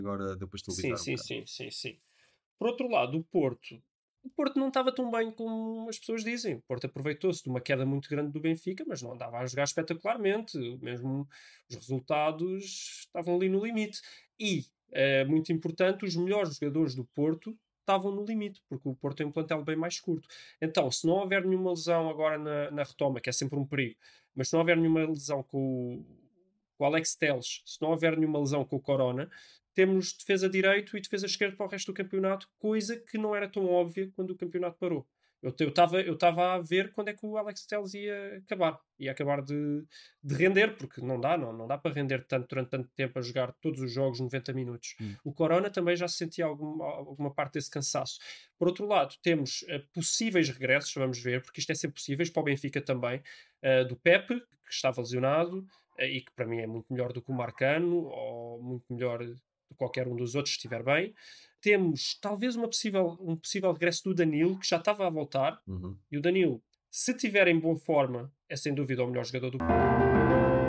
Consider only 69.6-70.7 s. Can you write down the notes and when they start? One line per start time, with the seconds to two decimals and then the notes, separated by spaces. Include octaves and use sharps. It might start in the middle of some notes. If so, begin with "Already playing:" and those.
Already playing: E2
69.69 C2 F4
69.79 G4
69.85 A#2
70.00 C2 G4
70.15 C2 E4
70.30 A#2 C4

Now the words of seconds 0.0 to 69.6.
agora deu para estabilizar. Sim, um sim, sim, sim, sim. Por outro lado, o Porto. O Porto não estava tão bem como as pessoas dizem. O Porto aproveitou-se de uma queda muito grande do Benfica, mas não andava a jogar espetacularmente. Mesmo os resultados estavam ali no limite. E, é muito importante, os melhores jogadores do Porto estavam no limite, porque o Porto tem um plantel bem mais curto. Então, se não houver nenhuma lesão agora na, na retoma, que é sempre um perigo, mas se não houver nenhuma lesão com o, com o Alex Teles, se não houver nenhuma lesão com o Corona, temos defesa direito e defesa esquerda para o resto do campeonato, coisa que não era tão óbvia quando o campeonato parou. Eu estava eu tava a ver quando é que o Alex Telles ia acabar. Ia acabar de, de render, porque não dá, não, não dá para render tanto durante tanto tempo a jogar todos os jogos 90 minutos. Hum. O Corona também já sentia alguma, alguma parte desse cansaço. Por outro lado, temos uh, possíveis regressos, vamos ver, porque isto é sempre possíveis, para o Benfica também, uh, do Pepe, que estava lesionado, uh, e que para mim é muito melhor do que o Marcano, ou muito melhor de qualquer um dos outros estiver bem. Temos talvez uma possível, um possível regresso do Danilo, que já estava a voltar. Uhum. E o Danilo, se tiver em boa forma, é sem dúvida o melhor jogador do